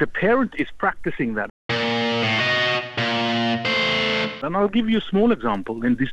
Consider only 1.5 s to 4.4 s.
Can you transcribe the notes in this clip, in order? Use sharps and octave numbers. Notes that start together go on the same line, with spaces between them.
A#2
A2
F#4 D#5
A#2
A3 C5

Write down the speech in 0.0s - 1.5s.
the parent is practicing that,